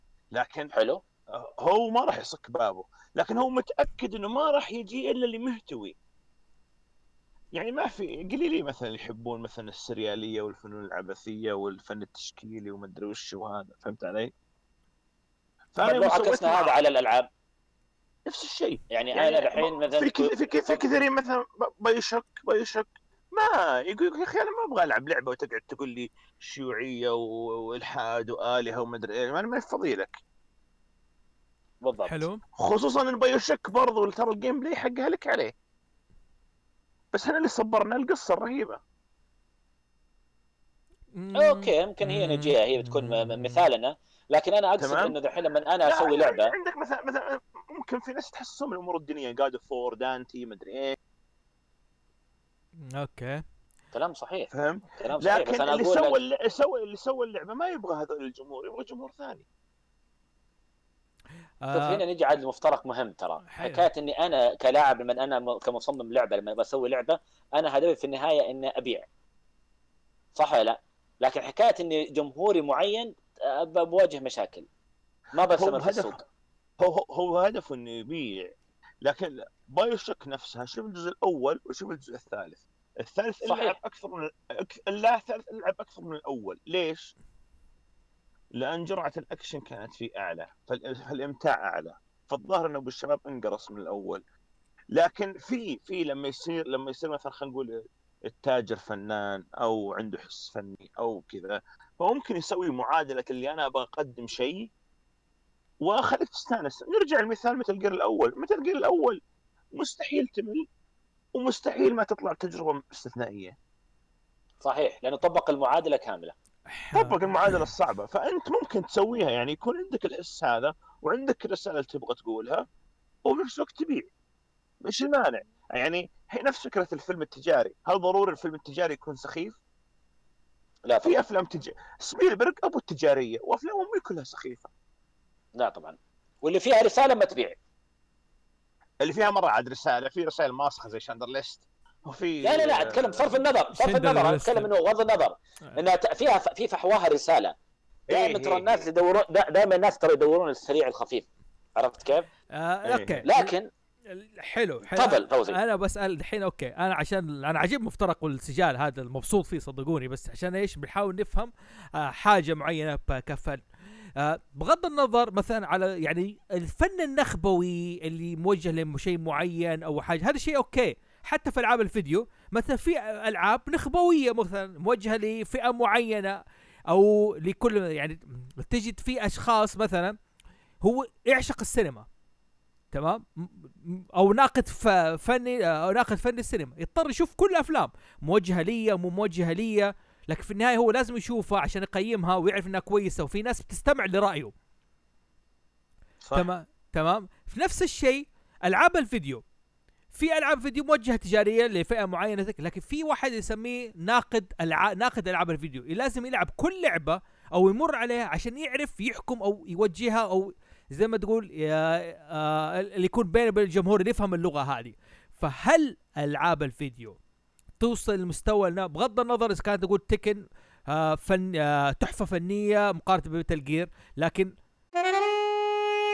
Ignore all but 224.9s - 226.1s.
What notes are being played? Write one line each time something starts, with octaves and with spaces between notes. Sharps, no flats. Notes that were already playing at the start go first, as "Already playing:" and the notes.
F4
F#4
G4
G#4